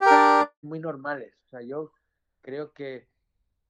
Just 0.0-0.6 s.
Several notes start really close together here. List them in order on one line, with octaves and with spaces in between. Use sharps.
G4 A#4 D4 D5